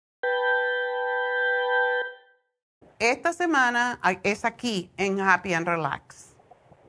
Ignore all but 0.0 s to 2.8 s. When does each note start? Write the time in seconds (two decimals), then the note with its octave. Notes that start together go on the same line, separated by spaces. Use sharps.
0.23 B4 G5 A5 B5 G6